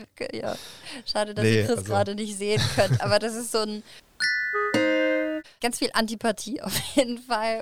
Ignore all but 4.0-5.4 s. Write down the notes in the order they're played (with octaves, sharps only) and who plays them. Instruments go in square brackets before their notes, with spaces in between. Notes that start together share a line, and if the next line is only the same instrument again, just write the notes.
[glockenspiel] F#6 A6 B6
[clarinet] G#4
[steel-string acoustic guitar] D#4 [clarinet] C5